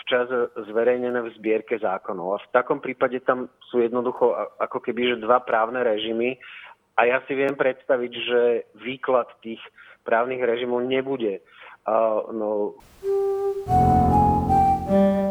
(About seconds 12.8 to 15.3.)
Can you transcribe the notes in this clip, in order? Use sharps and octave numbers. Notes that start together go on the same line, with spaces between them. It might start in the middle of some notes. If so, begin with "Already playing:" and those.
G4
F1 D#2 F#5
G#5
G5
G3 D5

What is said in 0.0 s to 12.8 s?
včas zverejnené v zbierke zákonov. A v takom prípade tam sú jednoducho ako keby že dva právne režimy a ja si viem predstaviť, že výklad tých právnych režimov nebude no,